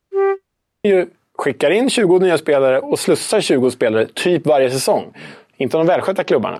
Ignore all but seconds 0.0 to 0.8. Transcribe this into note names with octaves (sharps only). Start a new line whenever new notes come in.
G4